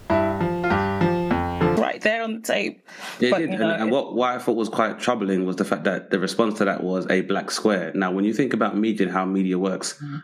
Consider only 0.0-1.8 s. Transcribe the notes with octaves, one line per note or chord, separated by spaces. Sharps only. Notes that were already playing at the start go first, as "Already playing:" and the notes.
G2 E4
F3
F4
G2 G4
F3
F2
D3 F3